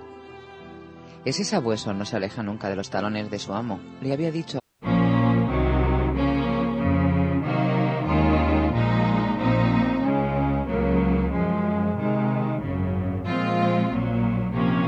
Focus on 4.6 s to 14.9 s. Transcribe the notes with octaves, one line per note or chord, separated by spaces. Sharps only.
A#1 A#2 F3 A#3 C#4
C2 C3 D#3 F#3
C#3 F3 A#3 C#4
F2 C#3 F3
C3 D#3 F#3 A#3
D#2 D#3 G#3 C#4 F4
A#1 A#2 F3 G#3 D#4
A#1 A#2 F3 C4 D#4
C#2 C#3 G#3 C#4
C#2 C#3 F#3 A#3
F#2 F3 G#3
C3 D#3 G#3
G#1 F#2 C#3
A#2 F3 G#3 C4 F4
A#1 A#2 F#3
C3 F3 A#3 C#4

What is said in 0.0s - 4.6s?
Ese sabueso no se aleja nunca de los talones de su amo, le había dicho